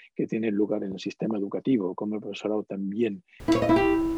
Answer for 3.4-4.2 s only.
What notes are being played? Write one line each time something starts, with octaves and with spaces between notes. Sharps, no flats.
E4
C#5
D#5
E4
G4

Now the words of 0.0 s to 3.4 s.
que tienen lugar en el sistema educativo, como el profesorado también